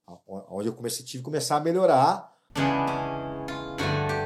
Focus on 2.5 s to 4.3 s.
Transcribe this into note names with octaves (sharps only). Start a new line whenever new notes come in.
E2 C#3 E3 G#3 B3 D4
C#4
F4
G2 D3 F3 A3 F#4
G4